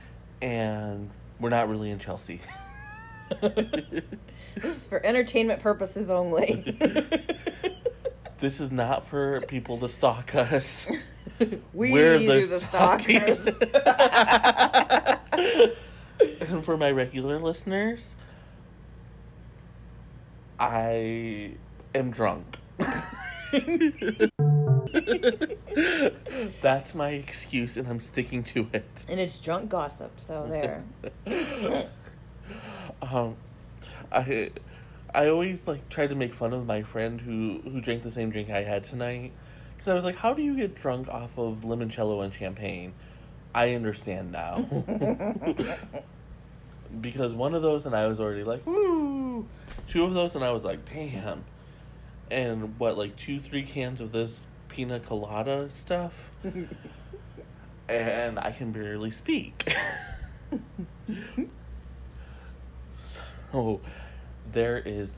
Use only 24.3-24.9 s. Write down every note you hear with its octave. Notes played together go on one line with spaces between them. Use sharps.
D3
C3